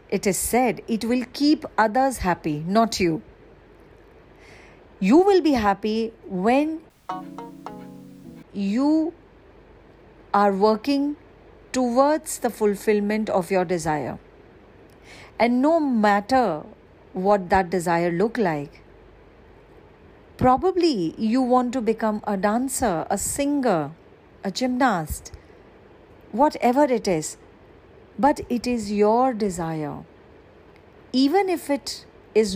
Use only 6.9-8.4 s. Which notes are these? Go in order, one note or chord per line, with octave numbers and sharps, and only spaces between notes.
D#3 F#3 C#4 D#4 E4 F#4
A#3
C#3 F#3 G#3 B3
E3 A#3 C#4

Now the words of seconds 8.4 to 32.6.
you are working towards the fulfillment of your desire. And no matter what that desire look like probably you want to become a dancer a singer a gymnast whatever it is but it is your desire even if it is